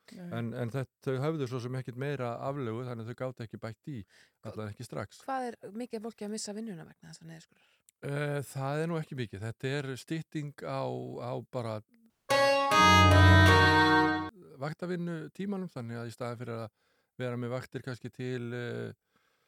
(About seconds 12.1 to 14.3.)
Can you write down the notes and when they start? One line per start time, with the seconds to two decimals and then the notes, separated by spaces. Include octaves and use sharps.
12.30 C#4 C#5
12.71 F#2 D3 D#4 G#4
13.11 D#4 E4
13.46 D#3 F#4 A#4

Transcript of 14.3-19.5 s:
vaktavinnu tímanum þannig að í staðin fyrir að vera með vaktir kannski til uh,